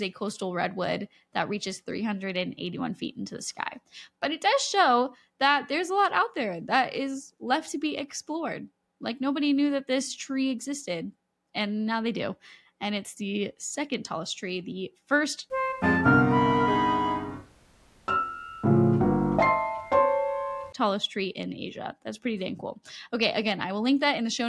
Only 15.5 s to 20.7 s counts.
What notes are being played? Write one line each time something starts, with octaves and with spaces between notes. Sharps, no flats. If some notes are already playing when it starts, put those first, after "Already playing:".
C5
F2 F3 G3 G#3 A5
G1 C2 B2 A#4 F6
B5
D#4 G#4
E6 F6
A2 C#3 F3
G1 A#3 F#4
D#5 E5 A5 C6 C7
C5 C#5 A5 C6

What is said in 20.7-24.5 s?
tallest tree in Asia. That's pretty dang cool. Okay, again, I will link that in the show